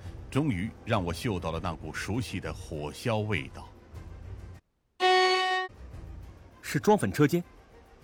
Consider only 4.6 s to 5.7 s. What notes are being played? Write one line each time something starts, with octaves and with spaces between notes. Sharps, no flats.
F#4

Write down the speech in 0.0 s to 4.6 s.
终于让我嗅到了那股熟悉的火硝味道。